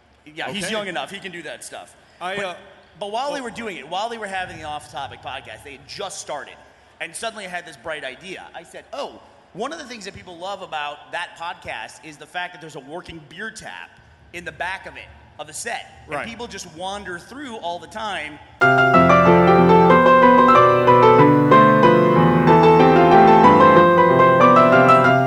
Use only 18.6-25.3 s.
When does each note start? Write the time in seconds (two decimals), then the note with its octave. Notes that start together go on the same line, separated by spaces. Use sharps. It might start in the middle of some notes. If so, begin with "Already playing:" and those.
18.61 C3 F5 F6
18.78 F5 F6
18.94 F2 E5 E6
19.09 D5 D6
19.25 F3 A4 A5
19.47 G4 G5
19.58 F2
19.69 A4 A5
19.90 B3 C5 C6
20.06 C5 C6
20.22 B3 B4 B5
20.38 C5 C6
20.48 E6
20.55 B2 D5 D6
20.87 B2 B4 B5
21.02 A4 A5
21.18 D3 B4 B5
21.51 A3 C5 C6
21.83 F3 B4 B5
22.16 E2
22.47 E3 A4 A5
22.63 A4 A5
22.79 C4 G4 G5
22.96 F4 F5
23.11 A3 G4 G5
23.27 A4 A5
23.44 G2 B4 B5
23.60 C5 C6
23.76 F3 C5 C6
23.97 B4 B5
24.09 C3
24.19 C5 C6
24.40 B3 D5 D6
24.56 E5 E6
24.72 C3 F5 F6
24.88 E5 E6
25.04 C3 F5 F6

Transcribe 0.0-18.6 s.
Yeah, he's young enough. He can do that stuff. I, but, uh, but while they were doing it, while they were having the off-topic podcast, they had just started, and suddenly I had this bright idea. I said, "Oh, one of the things that people love about that podcast is the fact that there's a working beer tap in the back of it of the set, Right. and people just wander through all the time